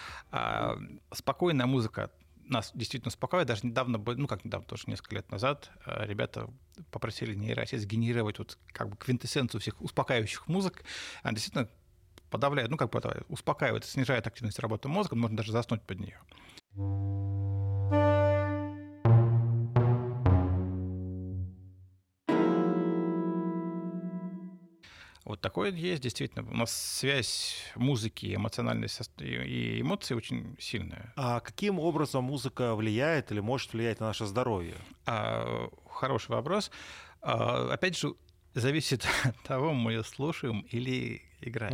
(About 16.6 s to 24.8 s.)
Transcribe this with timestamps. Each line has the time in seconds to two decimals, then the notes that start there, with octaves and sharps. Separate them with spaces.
16.73 G2
17.92 D4
19.05 A#2
19.76 B2
20.26 F#2
22.29 F3 F#3 G#3 A#3 D#4 E4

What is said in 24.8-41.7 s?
Вот такое есть, действительно. У нас связь музыки, эмоциональность и эмоции очень сильная. А каким образом музыка влияет или может влиять на наше здоровье? А, хороший вопрос. А, опять же, зависит от того, мы ее слушаем или играем.